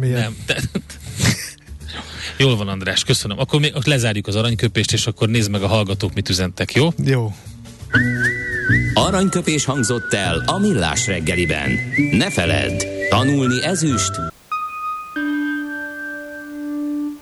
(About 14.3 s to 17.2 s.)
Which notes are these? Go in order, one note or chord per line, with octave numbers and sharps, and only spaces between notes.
D#6
D4 G6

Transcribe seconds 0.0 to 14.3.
ilyet. nem. Te, Jól van, András, köszönöm. Akkor még lezárjuk az aranyköpést, és akkor nézd meg a hallgatók, mit üzentek, jó? Jó. Aranyköpés hangzott el a millás reggeliben. Ne feledd, tanulni ezüst,